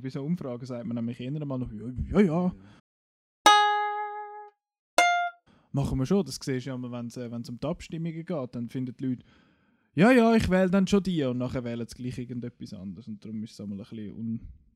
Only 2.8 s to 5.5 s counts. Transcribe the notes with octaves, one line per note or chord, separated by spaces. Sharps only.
G#4
F5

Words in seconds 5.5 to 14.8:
machen wir schon. Das siehst du ja immer, wenn es äh, um die Abstimmungen geht. Dann finden die Leute, ja, ja, ich wähle dann schon die. Und nachher wählen sie gleich irgendetwas anderes. Und darum ist es einmal ein bisschen, un, ein